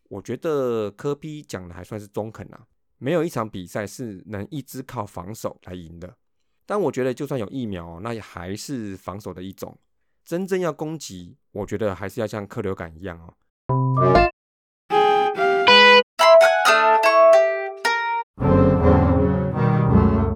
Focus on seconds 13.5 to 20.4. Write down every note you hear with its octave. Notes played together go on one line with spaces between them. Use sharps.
C3 B5
F#2 D#5 D6
G#1 F4 D#5 A6 E7
G#4 G5
G4 F5
G#3 B4
E4 B5 C6
F#5 G#5 F6 F#6
A3 D4 D#6 F6
E4 C#6
G4
A#4
F#1 D3 C4
E2 G#2 D3 F#3 C4 C#4
C#3 F#3
B2 D#3 G3
C#2 F#2 A3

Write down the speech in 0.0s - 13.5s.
我觉得科比讲的还算是中肯啊，没有一场比赛是能一直靠防守来赢的。但我觉得就算有疫苗，那也还是防守的一种。真正要攻击，我觉得还是要像客流感一样哦，